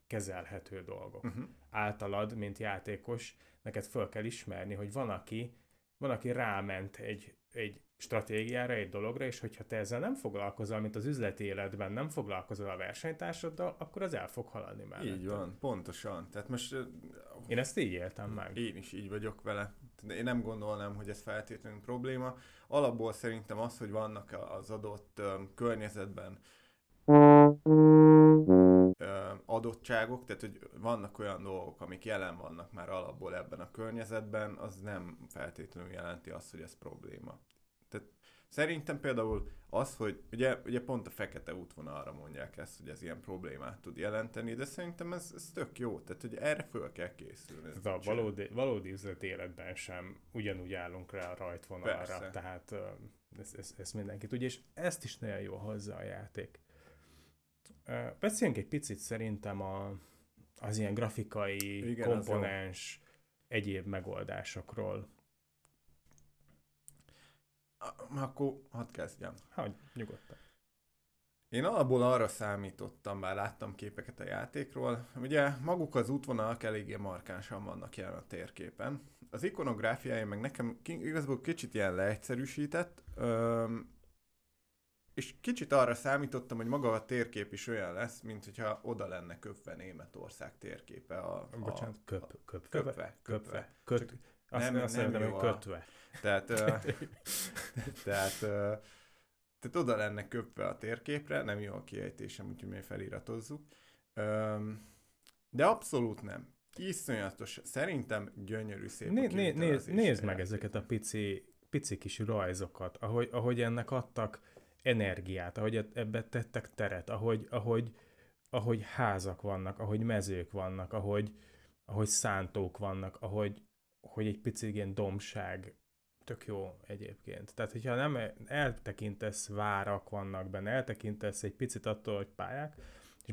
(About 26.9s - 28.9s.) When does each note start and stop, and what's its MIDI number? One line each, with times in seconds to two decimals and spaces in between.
27.09 27.45 50
27.67 28.41 51
28.48 28.88 42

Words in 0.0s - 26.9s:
kezelhető dolgok. Uh-huh. Általad, mint játékos, neked föl kell ismerni, hogy van, aki, van, aki ráment egy, egy stratégiára, egy dologra, és hogyha te ezzel nem foglalkozol, mint az üzleti életben nem foglalkozol a versenytársaddal, akkor az el fog haladni már. Így van, pontosan. Tehát most... Én ezt így éltem meg. Én is így vagyok vele. Én nem gondolnám, hogy ez feltétlenül probléma. Alapból szerintem az, hogy vannak az adott környezetben